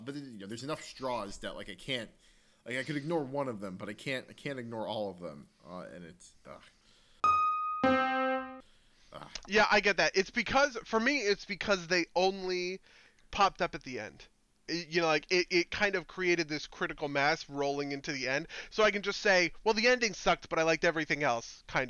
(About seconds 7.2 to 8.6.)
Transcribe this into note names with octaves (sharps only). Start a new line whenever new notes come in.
D#6
C4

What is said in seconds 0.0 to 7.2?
but you know, there's enough straws that like I can't, like I could ignore one of them, but I can't, I can't ignore all of them, uh, and it's.